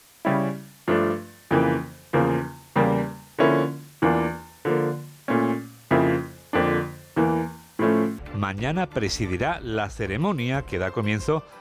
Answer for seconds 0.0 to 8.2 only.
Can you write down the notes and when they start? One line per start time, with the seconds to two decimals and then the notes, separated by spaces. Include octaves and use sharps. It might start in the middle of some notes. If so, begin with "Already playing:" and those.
0.25 C#3 G3 C#4 E4
0.88 G2 F3 A3 D4
1.51 F2 C#3 E3 A#3
2.13 E2 C#3 F3 A#3
2.76 E2 C#3 G3 A#3
3.39 D3 F3 A#3 C#4 E4
4.02 E2 E3 A#3 D4 F4
4.65 D3 F3 A#3
5.28 A#2 A3 C#4
5.91 F2 C#3 F3 A#3 E4
6.53 F2 D3 F3 A#3 D4
7.16 E2 E3 A#3
7.79 A2 F3 A3 C#4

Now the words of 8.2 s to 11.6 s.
mañana presidirá la ceremonia que da comienzo